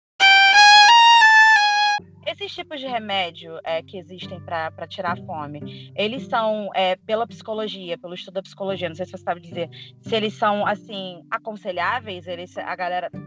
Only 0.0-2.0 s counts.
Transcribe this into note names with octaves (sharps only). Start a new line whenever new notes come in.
G5
G#5
A#5
A5
G#5